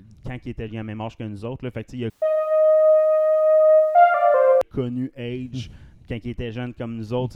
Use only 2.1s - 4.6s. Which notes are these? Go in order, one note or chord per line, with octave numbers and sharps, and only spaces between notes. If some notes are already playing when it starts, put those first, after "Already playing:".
D#5
F5
D5
C5